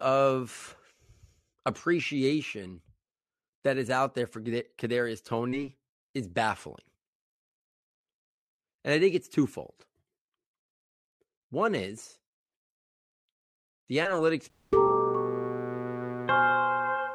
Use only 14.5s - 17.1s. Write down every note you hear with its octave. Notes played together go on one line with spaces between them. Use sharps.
B2 G4 A4 A#5 D6
C#6
C5 G#5 C#6 F6